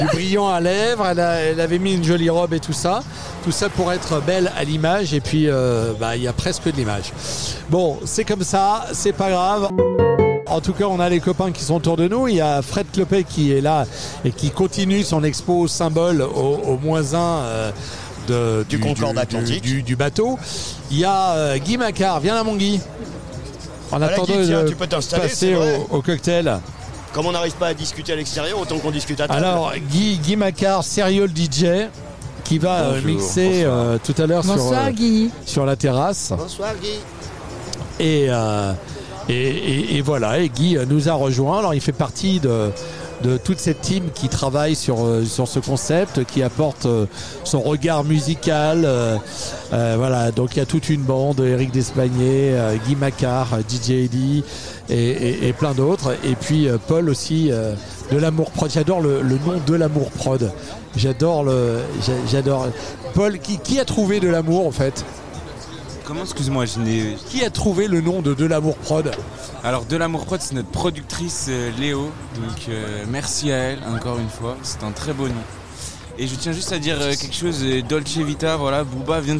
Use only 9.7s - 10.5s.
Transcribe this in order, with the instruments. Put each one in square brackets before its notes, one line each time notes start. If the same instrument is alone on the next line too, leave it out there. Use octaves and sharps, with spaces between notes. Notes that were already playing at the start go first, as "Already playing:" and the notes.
Already playing: [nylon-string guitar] F#3
B4
C#3 A#4
A4